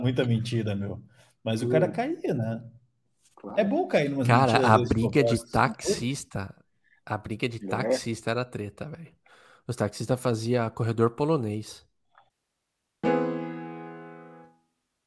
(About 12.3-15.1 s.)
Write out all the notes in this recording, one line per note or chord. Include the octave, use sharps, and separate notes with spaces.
E3 B3 C4 G#4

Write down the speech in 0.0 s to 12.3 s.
muita mentira, meu. Mas o cara caía, né? É bom cair numa Cara, a briga de taxista, a briga de é. taxista era treta, velho. Os taxistas faziam corredor polonês